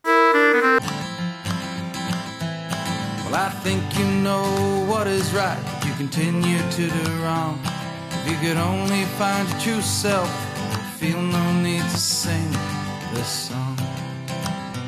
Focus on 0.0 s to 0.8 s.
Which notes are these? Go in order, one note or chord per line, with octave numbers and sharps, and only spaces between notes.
E4 A#4
D4
B3
C4